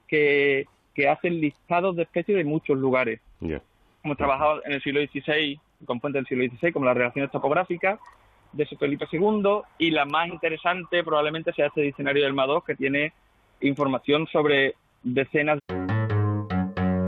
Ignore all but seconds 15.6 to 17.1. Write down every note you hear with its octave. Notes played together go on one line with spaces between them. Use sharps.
F#2
A2
G#2
F#2
F#2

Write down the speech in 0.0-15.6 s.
que, que hacen listados de especies de muchos lugares. Hemos trabajado en el siglo XVI, con fuentes del siglo XVI, como las relaciones topográficas de Felipe II, y la más interesante probablemente sea este diccionario del Madoc, que tiene información sobre decenas